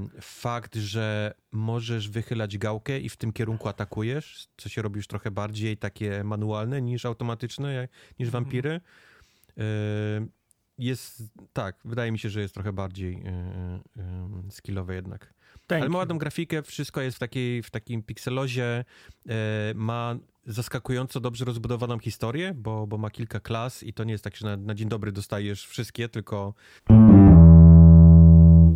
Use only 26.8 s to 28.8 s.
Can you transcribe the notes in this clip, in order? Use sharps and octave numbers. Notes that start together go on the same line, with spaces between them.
A2
G2
E2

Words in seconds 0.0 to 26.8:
fakt, że możesz wychylać gałkę i w tym kierunku atakujesz, co się robi już trochę bardziej takie manualne niż automatyczne, niż mhm. wampiry. E, jest, tak, wydaje mi się, że jest trochę bardziej yy, yy, skillowe jednak. Thank Ale ma ładną grafikę, wszystko jest w, takiej, w takim pikselozie, yy, ma zaskakująco dobrze rozbudowaną historię, bo, bo ma kilka klas i to nie jest tak, że na, na dzień dobry dostajesz wszystkie, tylko,